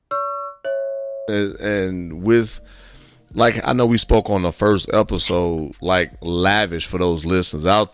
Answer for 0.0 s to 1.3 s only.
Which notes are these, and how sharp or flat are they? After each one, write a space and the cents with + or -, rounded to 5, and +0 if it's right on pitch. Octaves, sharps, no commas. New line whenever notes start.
C#5 +45 C#6 +0 E6 +40
C#5 -25 E5 -5